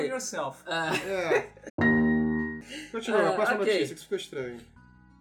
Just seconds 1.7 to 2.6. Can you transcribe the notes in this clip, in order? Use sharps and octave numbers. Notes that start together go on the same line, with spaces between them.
D#2 A#6